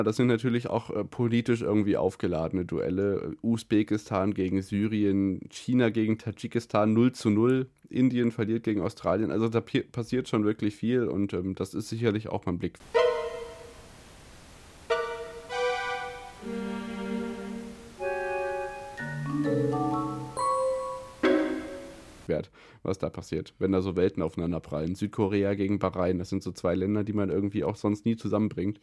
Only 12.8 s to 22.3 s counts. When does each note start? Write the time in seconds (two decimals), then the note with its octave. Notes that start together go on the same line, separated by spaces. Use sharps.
12.94 A#4 B4 D#5 E5 C6
14.90 A#4 E5 A#5 D6 F#6
15.49 B4 F#5 G5 D6
16.41 G3 A#3
18.00 F#4 G4 C#5 G#5
18.98 D3 A#3 F#6 A6 A#6
19.26 C#4 D4
19.44 C3 G#3 A4 A#4 C#5 A6
19.72 D#4 F#5 A5 D6
19.91 A5 C#6 E6
20.37 C5 B5 C#6
21.23 C4 D#4 E4 F#4 C5 C#5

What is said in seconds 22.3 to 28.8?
wert, was da passiert, wenn da so Welten aufeinander prallen. Südkorea gegen Bahrain, das sind so zwei Länder, die man irgendwie auch sonst nie zusammenbringt.